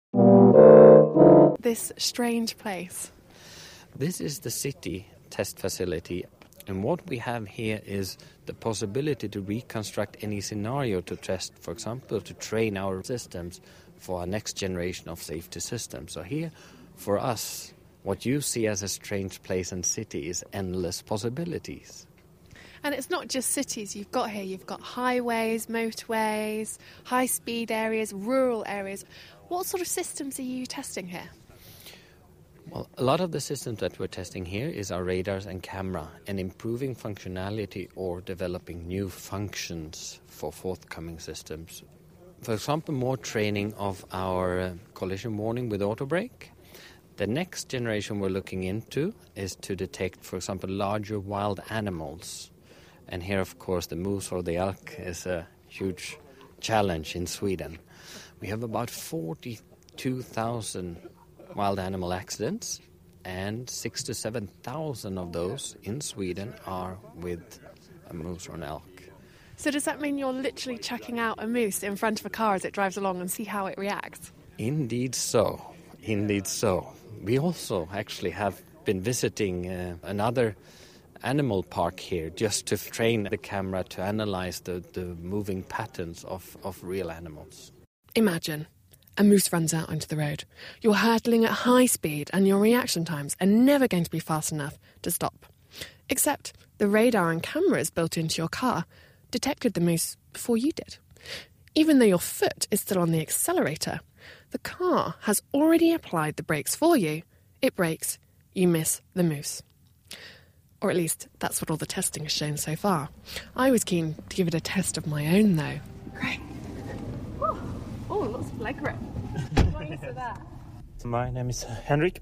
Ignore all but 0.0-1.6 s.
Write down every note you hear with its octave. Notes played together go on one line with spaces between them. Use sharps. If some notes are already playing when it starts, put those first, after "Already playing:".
A#2 G3 B3
D#3 A3 F#4 A#4 C5 D5
D3 F3 G3 D#4 E4 B4